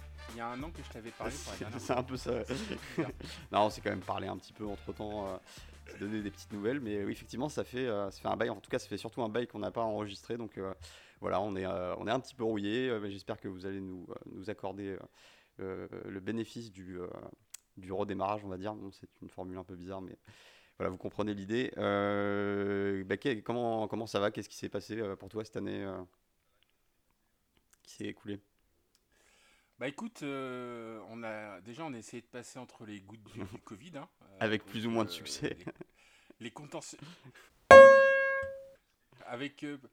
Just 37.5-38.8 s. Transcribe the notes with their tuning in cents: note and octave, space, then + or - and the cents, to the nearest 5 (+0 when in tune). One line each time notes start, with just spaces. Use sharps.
C#5 -40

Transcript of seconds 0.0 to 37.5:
il y a un an que je t'avais parlé C'est un peu ça. non, on s'est quand même parlé un petit peu entre temps, donné des petites nouvelles, mais oui, effectivement, ça fait, euh, ça fait un bail. En tout cas, ça fait surtout un bail qu'on n'a pas enregistré, donc euh, voilà, on est, euh, on est un petit peu rouillé, j'espère que vous allez nous, nous accorder le bénéfice du, du redémarrage, on va dire. Bon, c'est une formule un peu bizarre, mais voilà, vous comprenez l'idée. Euh, bah, comment, comment ça va? Qu'est-ce qui s'est passé pour toi cette année qui s'est écoulée? Bah écoute, euh, on a déjà on a essayé de passer entre les gouttes du, du Covid, hein, euh, Avec plus ou moins de euh, succès. Les, les contentieux.